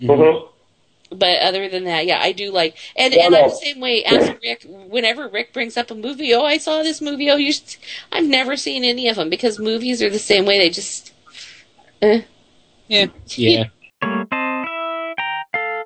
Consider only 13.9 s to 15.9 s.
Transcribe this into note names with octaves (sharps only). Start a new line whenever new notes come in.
G3 A3 A#3 C#5
C4 C5 D#5 A5
E4 E5
G5 A#5
A4 F5